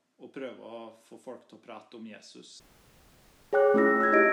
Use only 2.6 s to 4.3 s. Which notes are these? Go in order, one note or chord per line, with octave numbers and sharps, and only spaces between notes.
G#4 C#5 G5 D6 F#6
A3 C#4 E4 F4 E6 A#6
E6 F#6 G#6 A#6
D#4 E4 G4 D#5 A#6 D7